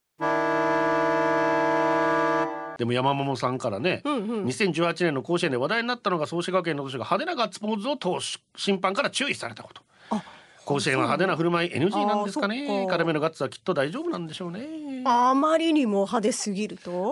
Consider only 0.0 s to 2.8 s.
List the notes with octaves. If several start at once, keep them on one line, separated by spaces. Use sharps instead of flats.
D#3 D4 E4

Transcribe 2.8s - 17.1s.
でも山桃さんからね、んう ん2018年の甲子園で話題になったのが創志学園の年が派手なガッツポーズを通し審判から注意されたこと。甲子園は派手な振る舞い NG なんですかね軽めのガッツはきっと大丈夫なんでしょうね。あまりにも派手すぎると。